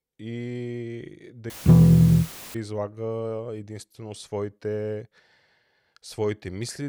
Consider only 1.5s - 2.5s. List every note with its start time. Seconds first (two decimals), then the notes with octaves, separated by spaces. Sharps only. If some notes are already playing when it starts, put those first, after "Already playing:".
1.66 D#2 B2 E3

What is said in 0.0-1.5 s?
и да